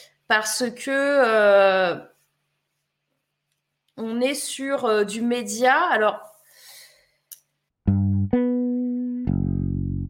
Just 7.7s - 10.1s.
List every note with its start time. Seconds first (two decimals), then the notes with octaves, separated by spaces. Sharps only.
7.87 G2
8.33 B3
9.27 F#1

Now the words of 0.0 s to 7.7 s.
parce que euh, on est sur du média. Alors,